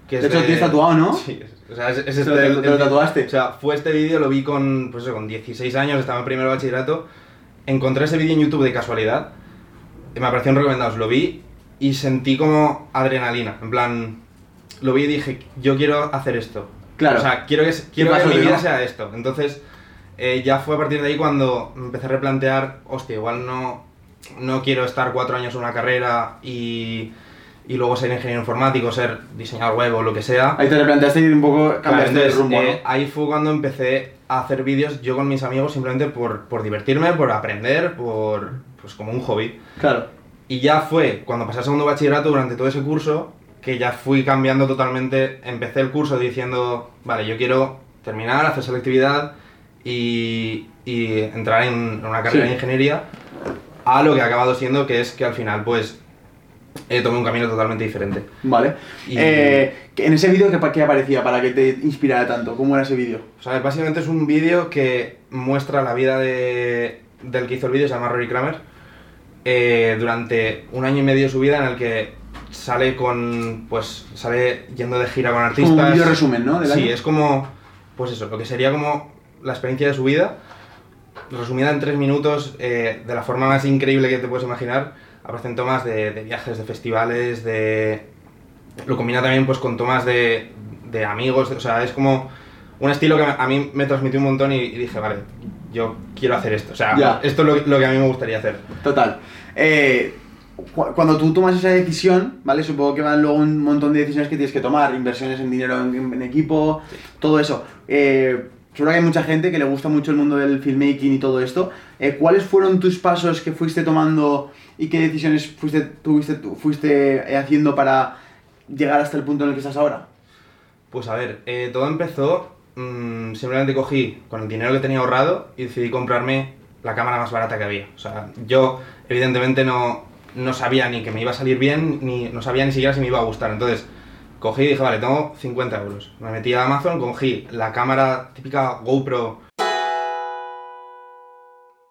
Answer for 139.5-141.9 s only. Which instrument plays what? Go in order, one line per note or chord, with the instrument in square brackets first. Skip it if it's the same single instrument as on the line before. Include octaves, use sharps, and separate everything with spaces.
[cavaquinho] F#4 G#4 B4 E5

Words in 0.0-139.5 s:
Que es De hecho, lo tienes tatuado, ¿no? Sí, es- o sea, es, es Te este el- te lo tatuaste. O sea, fue este vídeo, lo vi con, pues eso, con 16 años, estaba en primero de bachillerato. Encontré ese vídeo en YouTube de casualidad. y Me aparecieron recomendados, lo vi y sentí como adrenalina. En plan, lo vi y dije, yo quiero hacer esto. Claro. O sea, quiero que, quiero que mi vida no? sea esto. Entonces, eh, ya fue a partir de ahí cuando empecé a replantear, hostia, igual no, no quiero estar cuatro años en una carrera y, y luego ser ingeniero informático, ser diseñador web o lo que sea. Ahí te replanteaste ir un poco, Claro, cambiaste de entonces, rumbo, ¿no? eh, ahí fue cuando empecé a hacer vídeos yo con mis amigos simplemente por, por divertirme, por aprender, por pues como un hobby. Claro. Y ya fue cuando pasé al segundo bachillerato durante todo ese curso que ya fui cambiando totalmente. Empecé el curso diciendo, vale, yo quiero terminar, hacer selectividad y, y entrar en una carrera Sí. de ingeniería. A lo que ha acabado siendo que es que al final pues eh, tomé un camino totalmente diferente. Vale. Y- Eh, en ese vídeo, ¿qué, qué aparecía para que te inspirara tanto? ¿Cómo era ese vídeo? O sea, básicamente es un vídeo que muestra la vida de, del que hizo el vídeo, se llama Rory Kramer, eh, durante un año y medio de su vida en el que sale con, pues, sale yendo de gira con artistas. Como un vídeo resumen, ¿no? del Sí, año. es como, pues eso, lo que sería como la experiencia de su vida, resumida en tres minutos, eh, de la forma más increíble que te puedes imaginar. Aparecen tomas de, de viajes, de festivales, de... Lo combina también pues con tomas de, de amigos, o sea, es como un estilo que a mí me transmitió un montón y, y dije, vale, yo quiero hacer esto. O sea, Ya. esto es lo, lo que a mí me gustaría hacer. Total. Eh, cu- cuando tú tomas esa decisión, ¿vale? Supongo que van luego un montón de decisiones que tienes que tomar, inversiones en dinero en, en equipo, todo eso. Eh, seguro que hay mucha gente que le gusta mucho el mundo del filmmaking y todo esto. Eh, ¿Cuáles fueron tus pasos que fuiste tomando y qué decisiones fuiste, tuviste, fuiste eh, haciendo para llegar hasta el punto en el que estás ahora? Pues a ver, eh, todo empezó, mm, simplemente cogí con el dinero que tenía ahorrado y decidí comprarme la cámara más barata que había. O sea, yo evidentemente no, no sabía ni que me iba a salir bien, ni no sabía ni siquiera si me iba a gustar. Entonces cogí y dije, vale, tengo 50 euros. Me metí a Amazon, cogí la cámara típica GoPro.